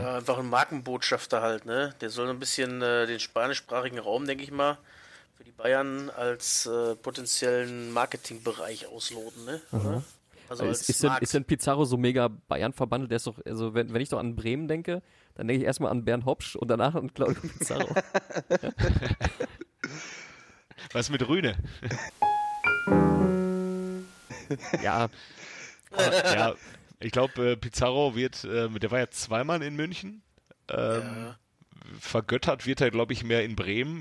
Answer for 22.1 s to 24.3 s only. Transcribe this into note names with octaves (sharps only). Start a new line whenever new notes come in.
G#5
F6 D7
E2 D3 G3
F#3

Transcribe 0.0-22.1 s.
Ja, einfach ein Markenbotschafter halt, ne? Der soll ein bisschen äh, den spanischsprachigen Raum, denke ich mal, für die Bayern als äh, potenziellen Marketingbereich ausloten, ne? Oder? Also als ist, ist, denn, ist denn Pizarro so mega Bayern verbandelt? Der ist doch, also wenn, wenn ich doch an Bremen denke, dann denke ich erstmal an Bernd Hopsch und danach an Claudio Pizarro. Was mit Rühne?